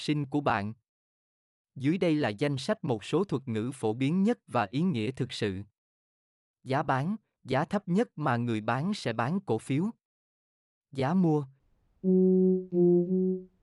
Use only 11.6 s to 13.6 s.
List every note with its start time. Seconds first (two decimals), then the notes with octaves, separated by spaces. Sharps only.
12.04 F#3
12.73 F3
13.07 F#3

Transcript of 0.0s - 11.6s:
sinh của bạn. Dưới đây là danh sách một số thuật ngữ phổ biến nhất và ý nghĩa thực sự. Giá bán, giá thấp nhất mà người bán sẽ bán cổ phiếu. Giá mua,